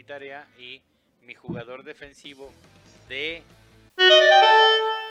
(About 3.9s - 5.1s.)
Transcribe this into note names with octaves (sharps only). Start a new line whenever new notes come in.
F#4
D#5
D5
G5
A4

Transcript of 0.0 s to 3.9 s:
tarea y mi jugador defensivo de